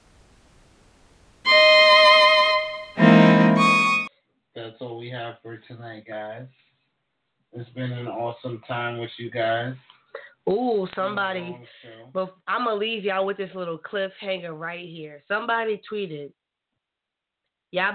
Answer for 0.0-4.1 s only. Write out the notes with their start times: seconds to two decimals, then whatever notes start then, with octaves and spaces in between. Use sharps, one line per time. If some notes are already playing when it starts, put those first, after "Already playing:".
1.46 D#5 C6
2.99 E3 G#3 A#3 C4 D#4 E4
3.58 C#6 D#6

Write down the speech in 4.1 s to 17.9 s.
That's all we have for tonight, guys. It's been an awesome time with you guys. Ooh, somebody. But I'm gonna leave y'all with this little cliffhanger right here. Somebody tweeted, "Y'all